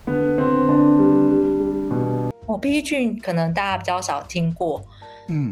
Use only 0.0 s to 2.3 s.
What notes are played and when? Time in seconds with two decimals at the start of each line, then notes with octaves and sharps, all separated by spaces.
0.07 D3 B3
0.38 D3 C4
0.69 D3 D4
0.99 G3
1.30 G3
1.60 G3
1.91 B2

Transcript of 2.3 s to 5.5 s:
哦，PE 菌可能大家比较少听过，嗯。